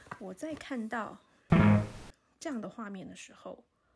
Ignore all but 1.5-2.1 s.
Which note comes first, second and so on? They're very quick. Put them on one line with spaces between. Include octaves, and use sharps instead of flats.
E3 G3 G#2 G#3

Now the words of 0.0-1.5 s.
我在看到